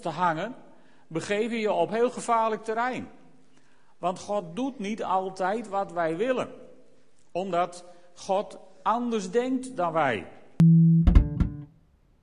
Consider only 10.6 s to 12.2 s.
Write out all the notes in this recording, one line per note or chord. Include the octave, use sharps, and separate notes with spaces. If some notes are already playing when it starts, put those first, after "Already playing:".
Already playing: E3
E3
D3
D3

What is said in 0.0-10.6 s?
te hangen, begeef je je op heel gevaarlijk terrein. Want God doet niet altijd wat wij willen. Omdat God anders denkt dan wij.